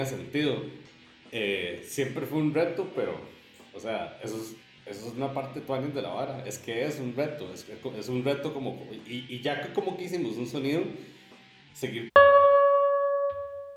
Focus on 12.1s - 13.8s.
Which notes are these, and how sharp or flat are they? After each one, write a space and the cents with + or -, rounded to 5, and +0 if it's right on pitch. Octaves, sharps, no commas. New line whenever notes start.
C#5 +30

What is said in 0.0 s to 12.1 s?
sentido? Eh, siempre fue un reto, pero, o sea, eso es, eso es una parte tuanis de la vara. Es que es un reto, es, es un reto como. Y, y ya como que hicimos un sonido, seguir